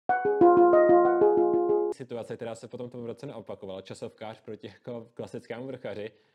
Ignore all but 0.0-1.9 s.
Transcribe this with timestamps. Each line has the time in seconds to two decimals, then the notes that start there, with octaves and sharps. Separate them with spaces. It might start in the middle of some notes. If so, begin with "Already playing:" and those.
0.09 F#5
0.25 G#4
0.41 F4
0.57 F4
0.73 D#5
0.89 F4
1.05 F#5
1.21 G#4
1.37 F4
1.54 F4
1.69 G#4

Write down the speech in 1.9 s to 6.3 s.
situace, která se potom v tom roce neopakovala. Časovkář proti jako klasickému vrchaři